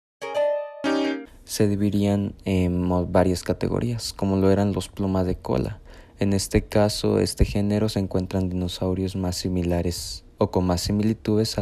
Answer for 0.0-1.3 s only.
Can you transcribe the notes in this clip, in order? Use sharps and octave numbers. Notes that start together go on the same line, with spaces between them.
C#4 G#4 A#4
D5 D#5 A5
C#4 D#4 G4
A#3